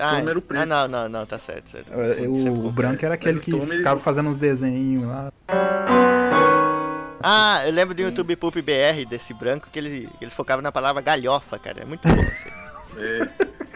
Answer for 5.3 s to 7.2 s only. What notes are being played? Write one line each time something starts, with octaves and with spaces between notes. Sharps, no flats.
F#3 G3
F#2 B3 B4 C6
D#3 C#4 B4 C#6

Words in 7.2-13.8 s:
Ah, eu lembro do Sim. YouTube Poop BR desse branco que ele, eles focavam na palavra galhofa, cara. É muito bom. assim. É,